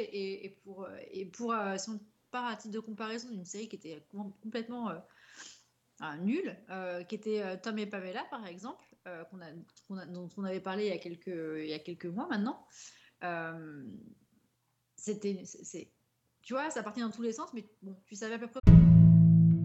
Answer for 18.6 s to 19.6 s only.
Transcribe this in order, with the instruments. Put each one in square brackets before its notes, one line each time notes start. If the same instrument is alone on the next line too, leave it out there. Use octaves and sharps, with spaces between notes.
[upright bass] A2 E3